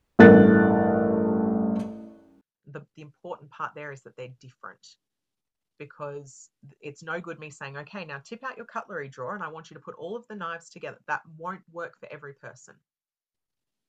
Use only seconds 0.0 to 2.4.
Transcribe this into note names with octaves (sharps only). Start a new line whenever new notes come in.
A1 G2 A3 A#4 F#6 A6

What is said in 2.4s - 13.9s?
The, the important part there is that they're different because it's no good me saying, okay, now tip out your cutlery drawer and I want you to put all of the knives together. That won't work for every person